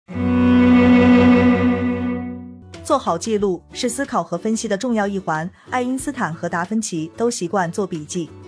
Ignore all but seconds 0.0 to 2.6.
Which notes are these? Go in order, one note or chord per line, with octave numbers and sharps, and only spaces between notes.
F#2 B3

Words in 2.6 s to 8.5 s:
做好记录是思考和分析的重要一环。爱因斯坦和达芬奇都习惯做笔记。